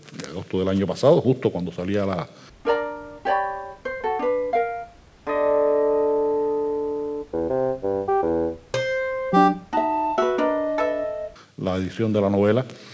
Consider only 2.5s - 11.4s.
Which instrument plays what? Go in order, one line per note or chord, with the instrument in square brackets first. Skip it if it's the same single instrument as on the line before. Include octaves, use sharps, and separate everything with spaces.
[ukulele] D4 A#4 D5 A#5
G4 C#5 D5 B5
C5
F#4 A4
D4 B4
A#4 F5
[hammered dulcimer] D3 D#5
[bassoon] E2
C3
G2
G4
E2
[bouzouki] C5
[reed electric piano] F#3 D4 [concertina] G4
[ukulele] D#4 E5 [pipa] F#4 [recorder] A5
[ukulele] F#4 B4 [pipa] E5
[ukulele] D4 [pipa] A#4 B4 [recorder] D#5
[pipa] A4 B4 E5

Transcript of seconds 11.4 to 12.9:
la edición de la novela,